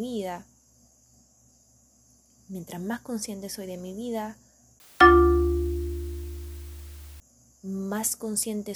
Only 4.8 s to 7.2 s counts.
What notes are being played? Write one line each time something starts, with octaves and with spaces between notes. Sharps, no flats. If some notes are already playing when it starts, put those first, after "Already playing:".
D2 F4 D6 A6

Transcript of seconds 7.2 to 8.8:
más consciente